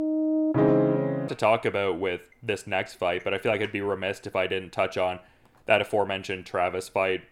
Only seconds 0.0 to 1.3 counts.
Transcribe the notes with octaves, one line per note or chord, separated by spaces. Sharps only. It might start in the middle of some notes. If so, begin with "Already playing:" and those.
Already playing: D#4
C#3 E3 G#3 C4 D#4
C#4